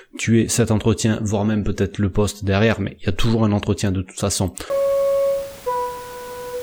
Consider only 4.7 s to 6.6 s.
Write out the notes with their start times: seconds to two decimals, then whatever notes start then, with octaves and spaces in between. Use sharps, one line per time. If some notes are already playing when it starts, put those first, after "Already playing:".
Already playing: C#5
5.66 B4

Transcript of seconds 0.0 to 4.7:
tu aies cet entretien, voire même peut-être le poste derrière, mais il y a toujours un entretien de toute façon